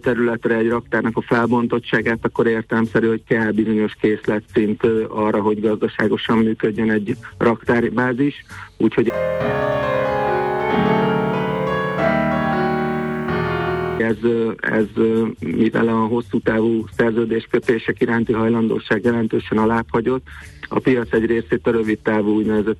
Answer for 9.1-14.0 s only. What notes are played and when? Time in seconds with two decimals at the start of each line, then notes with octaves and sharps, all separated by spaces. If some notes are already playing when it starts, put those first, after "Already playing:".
Already playing: E2 B2 G#3 C5 D5 D#5
9.40 C#2 B2 G#3 D5
9.50 C#5
9.62 D5
9.72 C#5
9.83 C5
9.94 B4
10.05 G#4
10.15 G4
10.27 F#4
10.60 A4
10.69 D2 C3 D#3 F#3 A3 G#4
10.86 A4
11.02 A#4
11.33 B4
11.50 C5
11.67 C#5
11.98 D#2 D#3 G3 A#3 E5
12.32 C#5
12.41 G4
12.53 F#4
13.28 E2 B2 G#3 F#4
13.45 F4
13.60 F#4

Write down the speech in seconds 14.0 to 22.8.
ez, ez mivel a hosszú távú szerződéskötések iránti hajlandóság jelentősen alábbhagyott, a piac egy részét a rövid távú úgynevezett